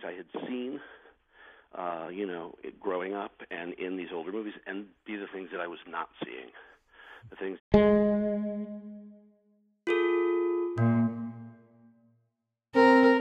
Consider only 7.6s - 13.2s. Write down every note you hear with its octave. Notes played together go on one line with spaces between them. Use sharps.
G#3
F4 G#4 A4
A#2 A#3
C4 A#4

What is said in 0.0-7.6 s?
I had seen uh, you know, it, growing up and in these older movies, and be the things that I was not seeing, the things